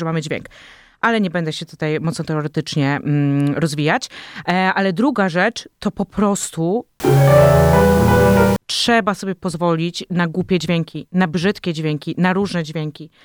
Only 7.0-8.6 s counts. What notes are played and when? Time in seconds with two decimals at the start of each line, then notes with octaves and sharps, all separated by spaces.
7.04 C#3 G5
7.17 C#5
7.27 E2 D5
7.38 E5
7.50 E2
7.73 G3 B4
7.97 A#2
8.08 B4
8.19 G3
8.37 A#4